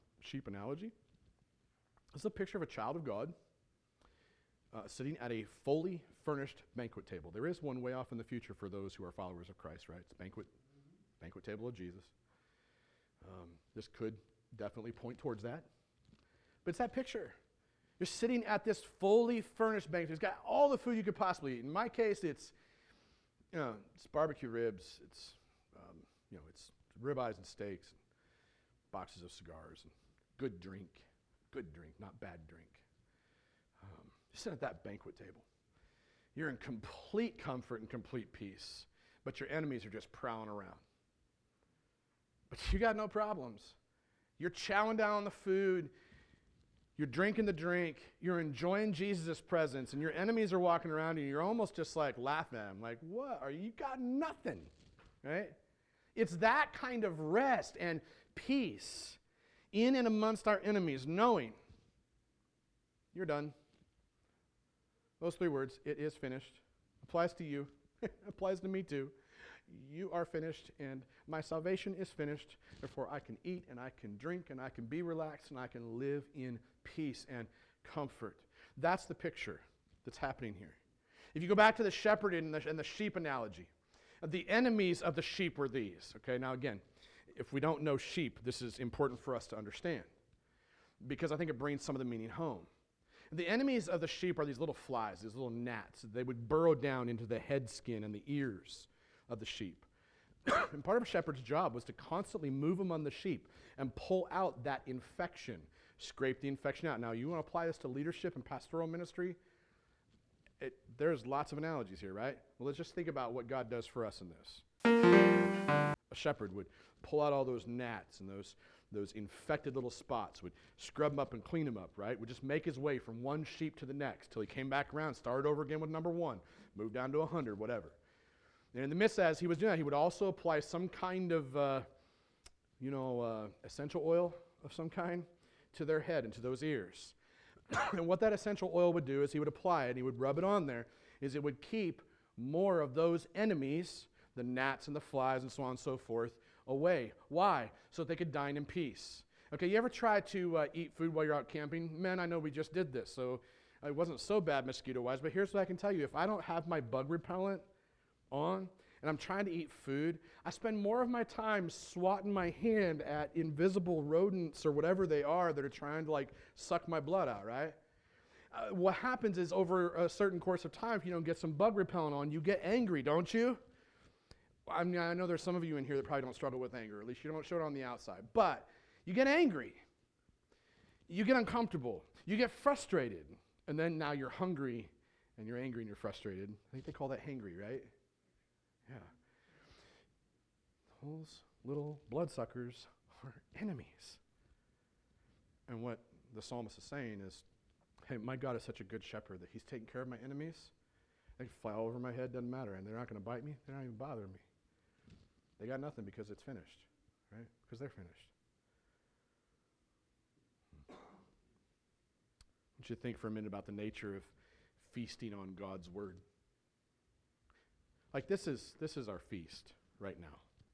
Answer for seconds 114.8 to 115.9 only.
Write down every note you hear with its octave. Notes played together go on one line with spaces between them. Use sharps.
A#3
F3
G3
D3